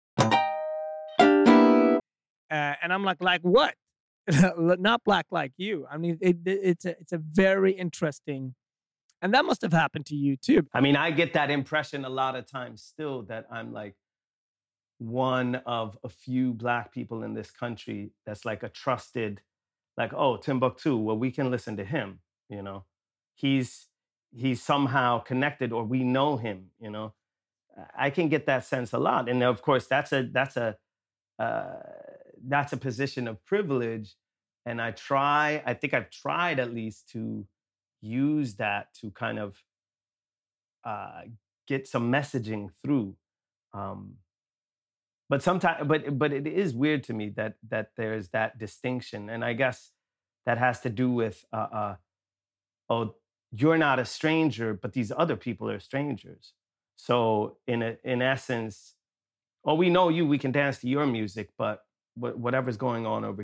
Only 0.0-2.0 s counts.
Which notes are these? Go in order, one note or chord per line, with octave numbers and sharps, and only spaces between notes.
B1 A2
D#5 G5 A#5
D4 G4 F5
A#3 B3 D4 E4 G4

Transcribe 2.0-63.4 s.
Uh, and I'm like, like what? not black like you. I mean, it, it, it's a it's a very interesting, and that must have happened to you too. I mean, I get that impression a lot of times still that I'm like one of a few black people in this country that's like a trusted, like oh Timbuktu. Well, we can listen to him. You know, he's he's somehow connected, or we know him. You know, I can get that sense a lot, and of course, that's a that's a uh, that's a position of privilege. And I try, I think I've tried at least to use that to kind of uh, get some messaging through. Um, but sometimes, but but it is weird to me that that there's that distinction, and I guess that has to do with uh, uh, oh, you're not a stranger, but these other people are strangers. So in a, in essence, oh, we know you, we can dance to your music, but whatever's going on over